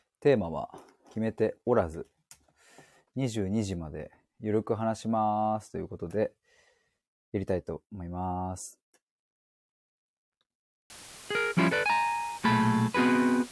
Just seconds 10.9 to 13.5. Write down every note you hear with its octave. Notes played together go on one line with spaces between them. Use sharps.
G#4 A#4
F3 G3 C#4 E4 F4 C#5
A4 B4 D5
G#5 A#5
B1 A#2 A3 G#4 A4 B5
B3 C4 F#4 G#4 B4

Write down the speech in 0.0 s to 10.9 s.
テーマは決めておらず、22時までゆるく話しますということで、やりたいと思います。